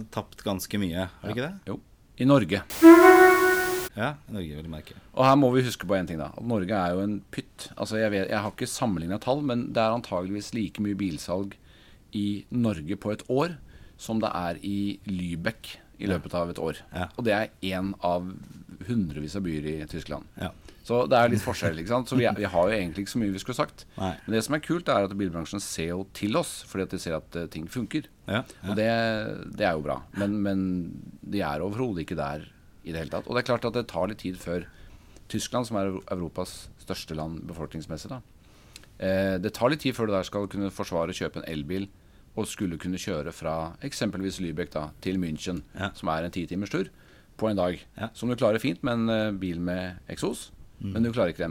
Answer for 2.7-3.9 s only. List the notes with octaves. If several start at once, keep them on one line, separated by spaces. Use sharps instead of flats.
E4
F4
F#4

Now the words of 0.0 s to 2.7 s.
tapt ganske mye, har de ikke det? Jo. I Norge.